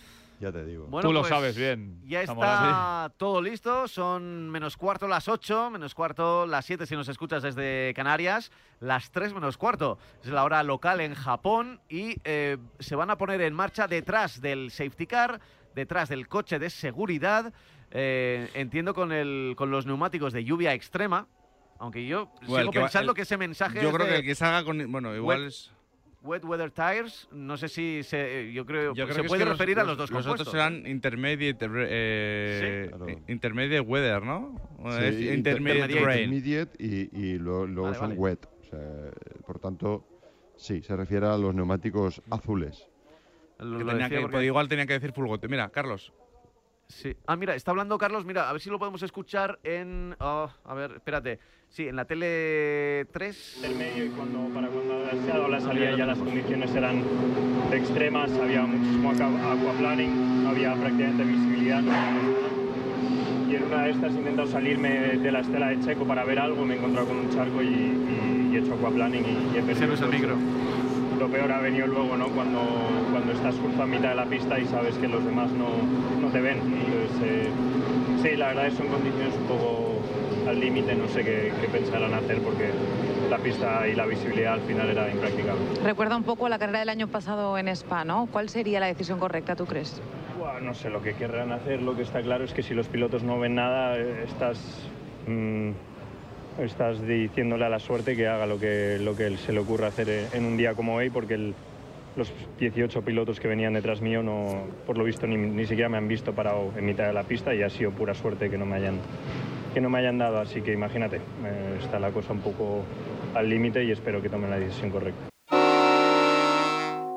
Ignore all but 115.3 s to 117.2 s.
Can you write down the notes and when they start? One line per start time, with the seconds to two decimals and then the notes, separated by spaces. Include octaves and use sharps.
115.52 D#3 C4 D4 F#4 A#4 E5 E6